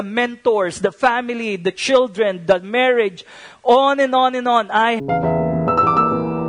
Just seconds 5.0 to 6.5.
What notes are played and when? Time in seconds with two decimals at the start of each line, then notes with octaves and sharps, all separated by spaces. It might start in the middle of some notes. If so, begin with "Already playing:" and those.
Already playing: C#3
5.08 E2 F5
5.23 E2 E5
5.38 A#3
5.53 E3
5.67 E2 E6
5.77 E6
5.82 E2 D6
5.97 A#3 E6
6.12 E3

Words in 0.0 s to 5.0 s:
mentors, the family, the children, the marriage, on and on and on. I